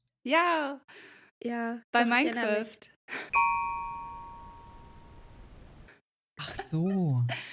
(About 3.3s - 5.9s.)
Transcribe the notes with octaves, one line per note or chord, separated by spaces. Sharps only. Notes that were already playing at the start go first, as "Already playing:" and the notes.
A#5 C#6 D7 D#7